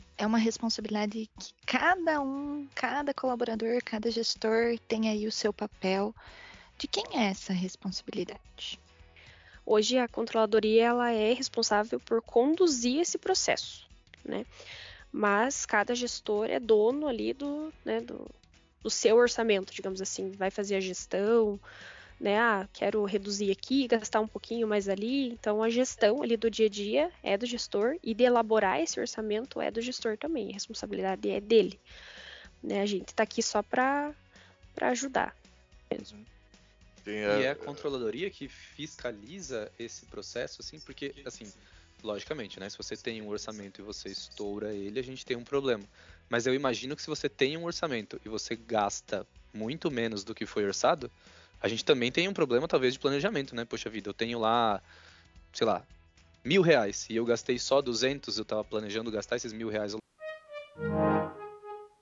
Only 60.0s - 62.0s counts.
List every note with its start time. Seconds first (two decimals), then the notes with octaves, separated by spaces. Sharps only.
60.21 D#5
60.49 D5
60.77 F2 D#3 G#3 A#4
61.05 A#4
61.34 G#4
61.62 G#4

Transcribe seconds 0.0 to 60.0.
é uma responsabilidade que cada um, cada colaborador, cada gestor tem aí o seu papel. De quem é essa responsabilidade? Hoje a controladoria ela é responsável por conduzir esse processo, né? Mas cada gestor é dono ali do, né, do, do seu orçamento, digamos assim, vai fazer a gestão, né? Ah, quero reduzir aqui, gastar um pouquinho mais ali. Então a gestão ali do dia a dia é do gestor e de elaborar esse orçamento é do gestor também. A responsabilidade é dele. Né? A gente está aqui só para ajudar. Mesmo. E é a controladoria que fiscaliza esse processo, assim, porque, assim, logicamente, né? Se você tem um orçamento e você estoura ele, a gente tem um problema. Mas eu imagino que se você tem um orçamento e você gasta muito menos do que foi orçado, a gente também tem um problema, talvez, de planejamento, né? Poxa vida, eu tenho lá, sei lá, mil reais e eu gastei só 200, eu estava planejando gastar esses mil reais ao